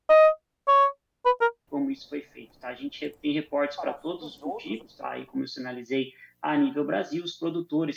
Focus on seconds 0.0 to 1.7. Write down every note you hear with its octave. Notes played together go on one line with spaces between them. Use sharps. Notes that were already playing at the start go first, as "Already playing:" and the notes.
D#5
C#5
B4
A#4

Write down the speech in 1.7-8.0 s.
como isso foi feito. Tá? A gente tem reportes para todos os cultivos, tá? como eu sinalizei, a nível Brasil, os produtores,